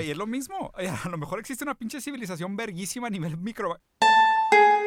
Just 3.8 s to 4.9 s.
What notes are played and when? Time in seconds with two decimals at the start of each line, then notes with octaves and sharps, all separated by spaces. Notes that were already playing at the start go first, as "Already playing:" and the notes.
4.02 A5
4.52 G#4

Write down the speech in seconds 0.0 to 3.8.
Güey, es lo mismo. A lo mejor existe una pinche civilización verguísima a nivel micro.